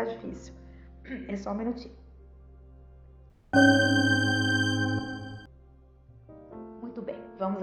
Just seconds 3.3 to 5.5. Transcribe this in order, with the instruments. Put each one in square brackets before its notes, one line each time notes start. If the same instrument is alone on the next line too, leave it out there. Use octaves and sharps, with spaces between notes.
[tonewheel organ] G#2 C4 [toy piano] C#4 C#5 [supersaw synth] G6